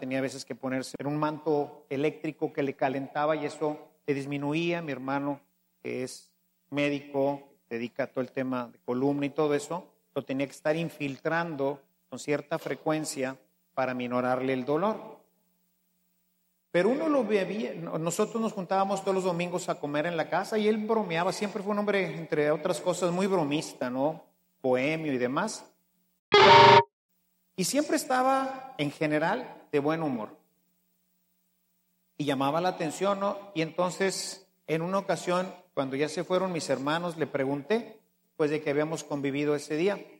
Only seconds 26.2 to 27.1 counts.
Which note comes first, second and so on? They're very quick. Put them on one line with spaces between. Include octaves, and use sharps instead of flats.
G#4 G4 A5 D5 A#5